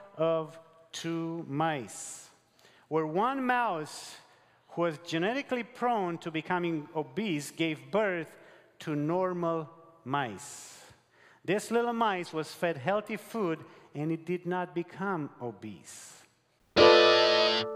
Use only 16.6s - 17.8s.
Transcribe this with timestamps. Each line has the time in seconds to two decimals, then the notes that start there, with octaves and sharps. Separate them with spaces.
16.78 A2 F4 A4 B4 D5 D#5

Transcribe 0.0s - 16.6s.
of Two Mice, where one mouse who was genetically prone to becoming obese gave birth to normal mice. This little mice was fed healthy food and it did not become obese.